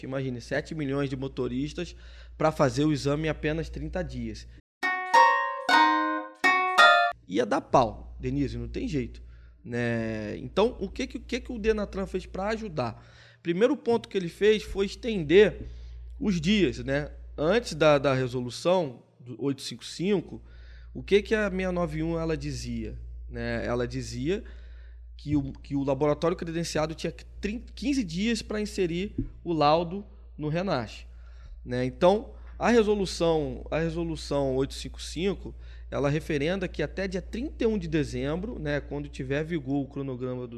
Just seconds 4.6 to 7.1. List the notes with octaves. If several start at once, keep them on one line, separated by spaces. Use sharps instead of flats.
F#4
C5 C#5 A#5
D#4 C5 F#5
F#4
D5 D#5 F5 D#6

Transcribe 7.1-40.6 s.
Ia dar pau, Denise, não tem jeito. Né? Então, o que, que, que, que o Denatran fez para ajudar? Primeiro ponto que ele fez foi estender os dias. Né? Antes da, da resolução 855, o que, que a 691 ela dizia? Né? Ela dizia que o, que o laboratório credenciado tinha 30, 15 dias para inserir o laudo no RENASH. Né? Então, a resolução, a resolução 855, ela referenda que até dia 31 de dezembro, né, quando tiver vigor o cronograma do